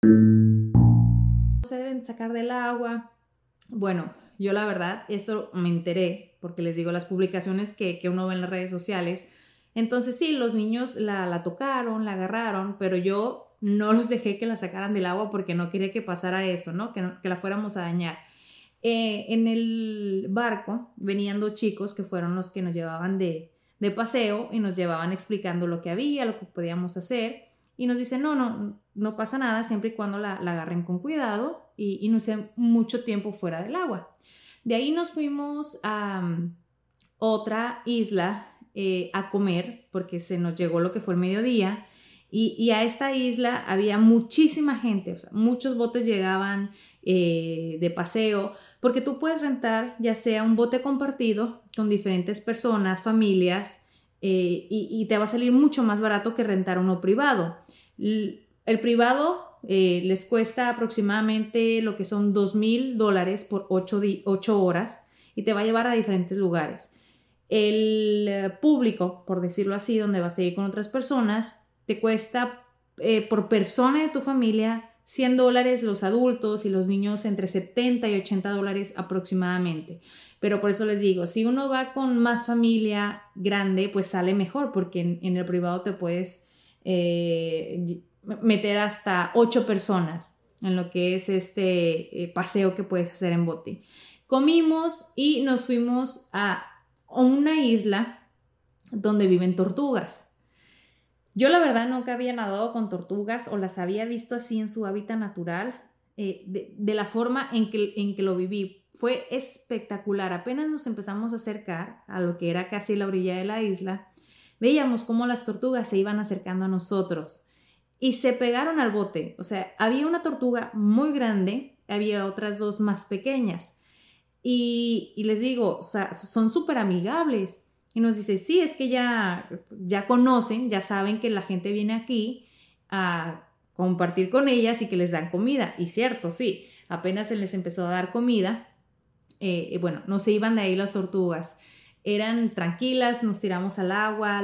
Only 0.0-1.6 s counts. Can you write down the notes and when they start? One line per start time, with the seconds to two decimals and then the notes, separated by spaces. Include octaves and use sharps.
0.03 A2
0.75 A#1